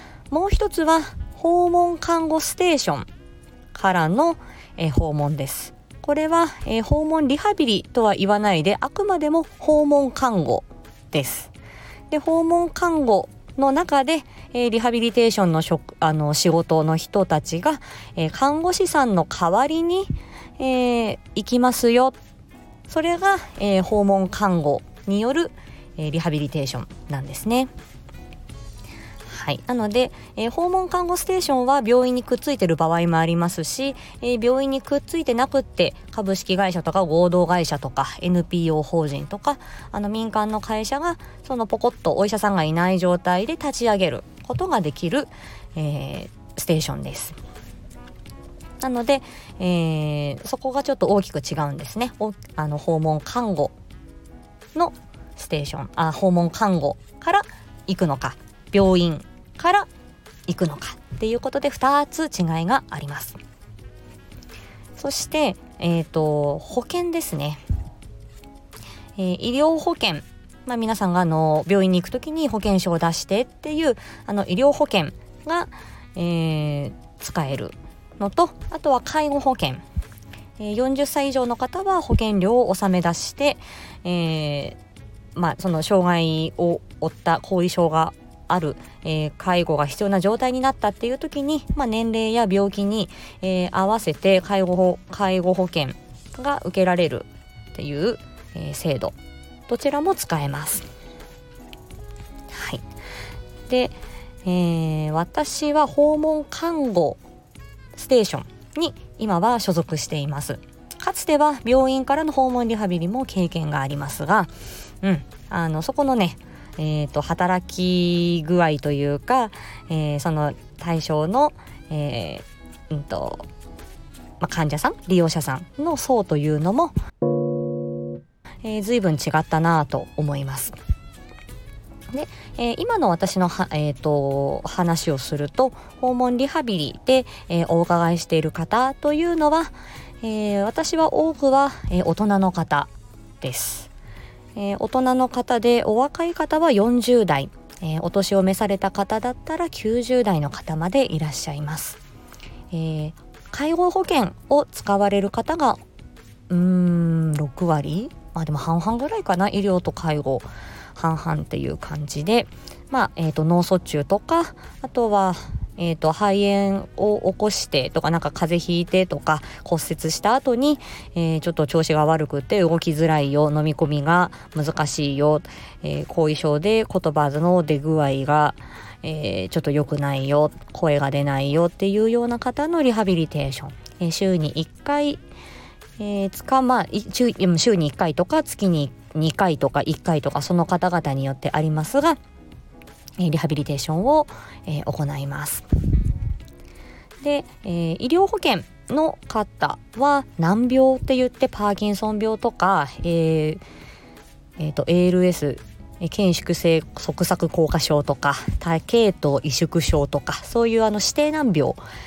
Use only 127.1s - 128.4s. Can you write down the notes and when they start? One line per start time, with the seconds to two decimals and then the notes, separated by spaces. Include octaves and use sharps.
127.22 D3 A#3 F4 B4 C#5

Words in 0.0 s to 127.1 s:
もう一つは訪問看護ステーションからの、え訪問です。これは、え訪問リハビリとは言わないであくまでも訪問看護です。で訪問看護の中で、えー、リハビリテーションの職あの仕事の人たちが、えー、看護師さんの代わりに、えー、行きますよそれが、え訪問看護による、えリハビリテーションなんですね。はい。なので、えー、訪問看護ステーションは病院にくっついてる場合もありますし、えー、病院にくっついてなくって株式会社とか合同会社とか NPO 法人とか あの民間の会社がそのポコッとお医者さんがいない状態で立ち上げることができる、えー、ステーションです。なので、え、そこがちょっと大きく違うんですね。あの訪問看護のステーションあ訪問看護から行くのか病院から 行くのかっていうことで2つ違いがあります。そしてえっ、ー、と保険ですね、えー、医療保険まあ、皆さんがあの病院に行く時に保険証を出してっていうあの医療保険が、えー、使えるのとあとは介護保険、え、40歳以上の方は保険料を納め出して、えー、まあ、その障害を負った後遺症がある、えー、介護が必要な状態になったっていう時に、まあ、年齢や病気に、えー、合わせて介護介護保険が受けられるっていう、えー、制度どちらも使えます。はい、で、えー、私は訪問看護ステーションに今は所属しています。かつては病院からの訪問リハビリも経験がありますが、うん、あのそこのねえーと、働き具合というか、えー、その対象の、えーうんとまあ、患者さん利用者さんの層というのも、